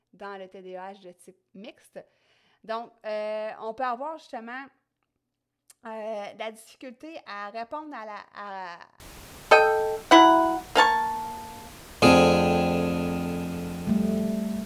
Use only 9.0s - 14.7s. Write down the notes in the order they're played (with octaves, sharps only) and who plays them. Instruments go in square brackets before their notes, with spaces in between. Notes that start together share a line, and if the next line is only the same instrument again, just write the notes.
[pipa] A4 D#5 G5
F#3 E4 F#5
A#3 F5 A5 C#6
[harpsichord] F2 D3 G#4 [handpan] A3 C4
[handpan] G3 A3